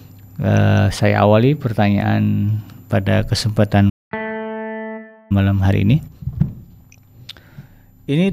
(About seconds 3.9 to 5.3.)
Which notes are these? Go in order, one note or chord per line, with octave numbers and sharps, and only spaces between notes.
A3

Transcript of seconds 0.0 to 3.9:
uh, saya awali pertanyaan pada kesempatan